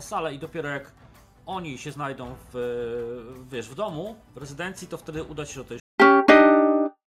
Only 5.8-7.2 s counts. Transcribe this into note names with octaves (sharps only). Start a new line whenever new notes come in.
C#4 G4
D4 D#4 G4 D#5